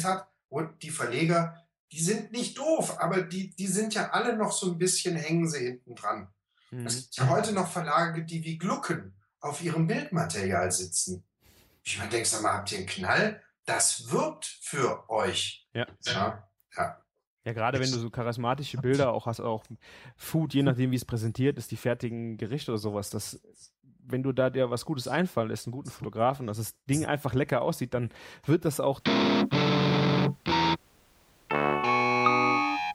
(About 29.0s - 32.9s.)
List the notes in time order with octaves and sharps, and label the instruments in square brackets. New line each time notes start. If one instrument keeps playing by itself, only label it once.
[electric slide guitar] G#3 B3 C#4 F4 A#4 E5
E2 C#3 F#3 D4 A4
E2 E3 A#5
[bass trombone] D2 [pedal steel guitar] F#4 A4
[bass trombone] B2 [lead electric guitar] F#5 G#5 [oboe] C#6
[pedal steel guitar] D4 D#6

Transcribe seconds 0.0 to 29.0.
hat, wo die Verleger, die sind nicht doof, aber die, die sind ja alle noch so ein bisschen hängen sie hinten dran. Mhm. Es gibt ja heute noch Verlage, die wie Glucken auf ihrem Bildmaterial sitzen. Ich meine, denkst du mal, habt ihr einen Knall? Das wirbt für euch. Ja. Ja, ja. Ja, gerade wenn du so charismatische Bilder auch hast, auch Food, je nachdem wie es präsentiert ist, die fertigen Gerichte oder sowas, das, wenn du da dir was Gutes einfallen lässt, einen guten Fotografen, dass das Ding einfach lecker aussieht, dann wird das auch